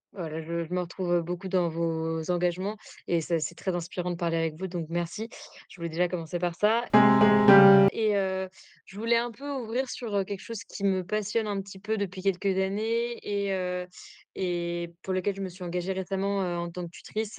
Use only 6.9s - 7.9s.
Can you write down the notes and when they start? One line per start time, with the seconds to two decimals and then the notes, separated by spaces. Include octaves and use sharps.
6.93 C3 G#3 G#4
7.21 C3 G#3 G#4
7.48 C#3 G3 G4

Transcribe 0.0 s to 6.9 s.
voilà, je, me retrouve beaucoup dans vos engagements et c'est très inspirant de parler avec vous, donc merci. Je voulais déjà commencer par ça.